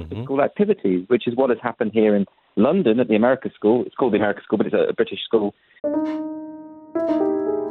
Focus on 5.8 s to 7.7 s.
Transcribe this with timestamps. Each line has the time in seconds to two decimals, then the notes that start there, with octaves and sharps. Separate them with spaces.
5.84 D4
5.94 D#4
6.95 E4
7.08 D#4
7.20 G4
7.46 G#4